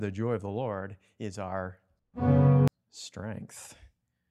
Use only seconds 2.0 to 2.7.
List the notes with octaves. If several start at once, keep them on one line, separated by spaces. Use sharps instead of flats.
F#2 C#3 B3